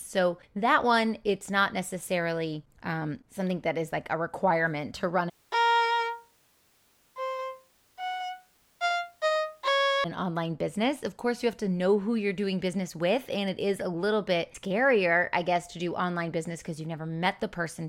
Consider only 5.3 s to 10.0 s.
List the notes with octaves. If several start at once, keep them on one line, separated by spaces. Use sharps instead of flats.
A#4
C5
F#5
F5
D#5
C#5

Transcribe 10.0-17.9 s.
an online business. Of course, you have to know who you're doing business with, and it is a little bit scarier, I guess, to do online business because you've never met the person